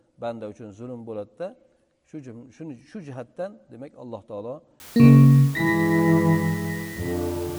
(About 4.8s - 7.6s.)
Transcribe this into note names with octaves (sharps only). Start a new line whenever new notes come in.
C#3 A#3
G2 E3 G#3 A#6 B6
F2 D3